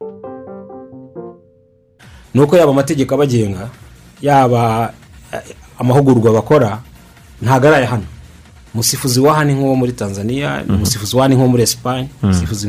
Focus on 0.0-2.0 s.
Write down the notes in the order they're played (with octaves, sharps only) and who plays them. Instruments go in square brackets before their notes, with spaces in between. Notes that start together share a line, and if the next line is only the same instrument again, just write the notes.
[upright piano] G3 [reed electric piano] A4
[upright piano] C4 G4 [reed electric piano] C5
[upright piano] G3
C4 G4
C3
F3 A#3 F4 A#4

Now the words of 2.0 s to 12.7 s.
ni uko yaba amategeko abagenga yaba eh, amahugurwa bakora ntabwo ari aya hano. Umusifuzi wa hano ni nk'uwo muri tanzania umusifuzi wa hano ni nk'uwo muri esipanye umusifuzi